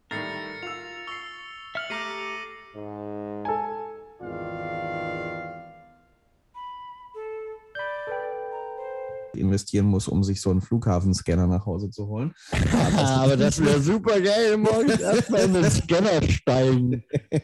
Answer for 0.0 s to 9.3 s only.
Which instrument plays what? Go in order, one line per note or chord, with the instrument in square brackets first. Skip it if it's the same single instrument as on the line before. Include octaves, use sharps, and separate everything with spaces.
[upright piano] A2 D#3 G3 [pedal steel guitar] A#4 [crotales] A6 C7 C#7
[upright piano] F4 E6 [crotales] F7
[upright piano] C#6 C7 [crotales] E6 G7
[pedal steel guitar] E5 F6 [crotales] C#7 F#7
[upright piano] A3 [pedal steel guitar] G4 A#5 D6 [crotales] A#6 C7 D#7
[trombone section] G#2
[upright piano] A4 G#5
[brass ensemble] G#1 E2 D#3 F4 D5 F5
[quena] B5
A4
[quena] D5 [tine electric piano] B5 G6
[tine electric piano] A4 B4 G5
[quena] A#5
C5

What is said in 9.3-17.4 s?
investieren muss, um sich so einen Flughafenscanner nach Hause zu holen. Aber das wäre super geil, morgens erstmal in den Scanner steigen.